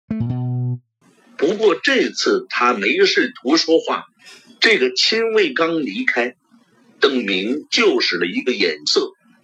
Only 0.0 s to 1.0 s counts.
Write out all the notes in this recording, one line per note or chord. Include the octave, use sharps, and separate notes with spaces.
A3
A#2
B2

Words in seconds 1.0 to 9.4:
不过这次他没试图说话。这个亲卫刚离开。邓明就使了一个眼色，